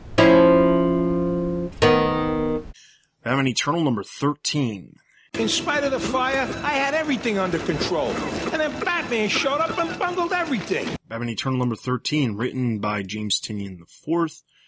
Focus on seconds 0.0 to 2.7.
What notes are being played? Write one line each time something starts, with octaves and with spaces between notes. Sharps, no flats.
F3 C#4 E4
D#3 B3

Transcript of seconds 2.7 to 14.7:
Batman Eternal number 13. In spite of the fire, I had everything under control. And then Batman showed up and bungled everything. Batman Eternal number 13, written by James Tynion IV,